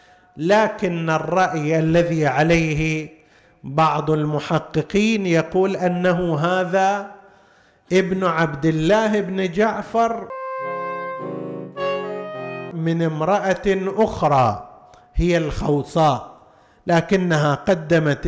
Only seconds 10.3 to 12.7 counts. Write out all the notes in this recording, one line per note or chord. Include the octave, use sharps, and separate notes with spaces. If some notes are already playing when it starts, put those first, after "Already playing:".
Already playing: C5
C#3 F3
C3 D#3 F#3
C#3 F#3 C#5
D#5
C3 F3